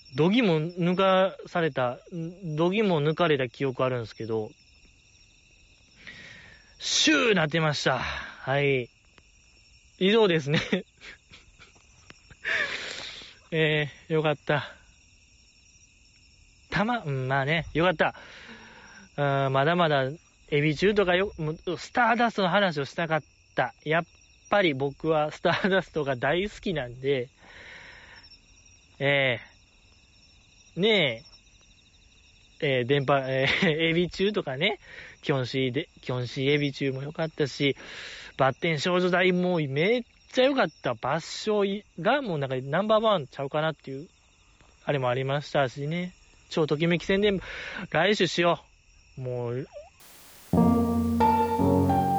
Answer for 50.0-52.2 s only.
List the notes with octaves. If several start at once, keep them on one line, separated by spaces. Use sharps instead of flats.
F2 A#3
A#4 A5
F#2 C#3
G5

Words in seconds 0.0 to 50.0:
どぎも抜かされた、どぎも抜かれた記憶あるんですけど、シューなってました。はい。以上ですねえー、よかった。たま、うん、まあね、よかった。うん、まだまだ、エビ中とかよ、スターダストの話をしたかった。やっぱり僕はスターダストが大好きなんで、えー、ねえ、えー、電波、えー、 エビ中とかね、キョンシーで、キョンシーエビ中も良かったし、バッテン少女大もめっちゃ良かった。バッショイがもうなんかナンバーワンちゃうかなっていう、あれもありましたしね。超ときめき宣伝、来週しよう。もう、